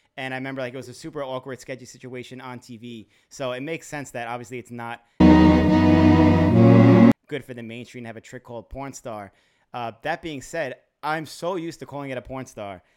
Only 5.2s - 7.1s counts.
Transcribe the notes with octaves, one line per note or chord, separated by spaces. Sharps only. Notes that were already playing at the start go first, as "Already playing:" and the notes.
Already playing: E2 D#3 F#3 B3 D#4
F#2 E3 B3 D#4
A#2 F#3 A#3 C#4